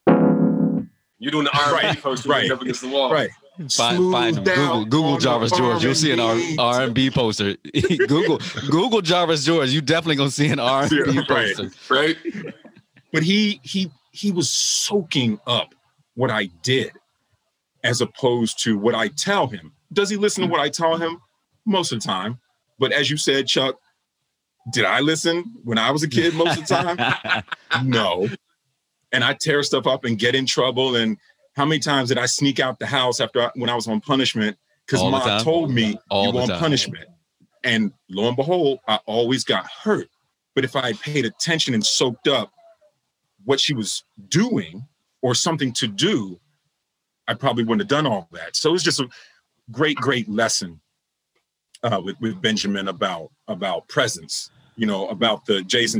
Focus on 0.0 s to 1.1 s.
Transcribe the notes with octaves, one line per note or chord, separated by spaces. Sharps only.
E3 F3 G#3 B3 C#4